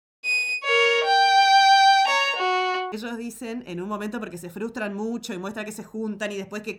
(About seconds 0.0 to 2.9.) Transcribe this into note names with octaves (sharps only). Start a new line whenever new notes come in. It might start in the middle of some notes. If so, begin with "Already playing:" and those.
D#7
A#4 C#5
G5
C#5 A#5
F#4